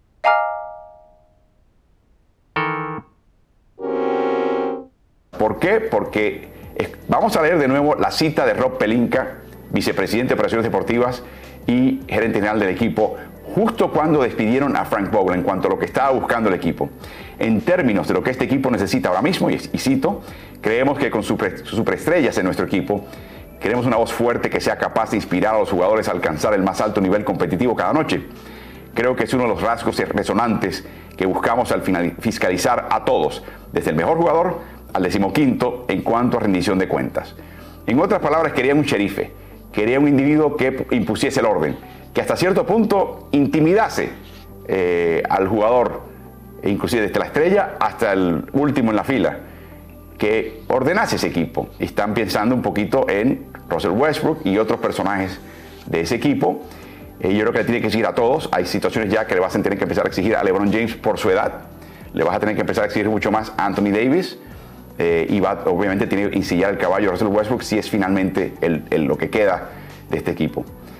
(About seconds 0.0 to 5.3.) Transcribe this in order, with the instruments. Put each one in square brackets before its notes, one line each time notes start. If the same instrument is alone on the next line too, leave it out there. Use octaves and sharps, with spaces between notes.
[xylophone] D#5 F5 G#5 A#5 D6 F6
[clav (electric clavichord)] D#3 E3 A4 A#4
[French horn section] E2 C4 C#4 F#4 G4 A#4